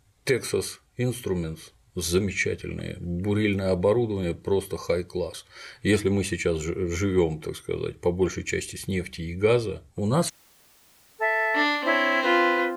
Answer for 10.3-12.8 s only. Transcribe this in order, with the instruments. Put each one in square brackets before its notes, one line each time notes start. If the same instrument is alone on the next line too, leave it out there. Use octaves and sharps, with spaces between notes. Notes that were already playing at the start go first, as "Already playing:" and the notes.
[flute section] A4 E5
[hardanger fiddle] D4
[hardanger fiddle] C4 [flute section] E4 C#5
[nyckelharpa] F4 [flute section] B4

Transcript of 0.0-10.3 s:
Texas инструмент замечательные, бурильное оборудование просто хай-класс. Если мы сейчас живем, так сказать, по большей части с нефти и газа, у нас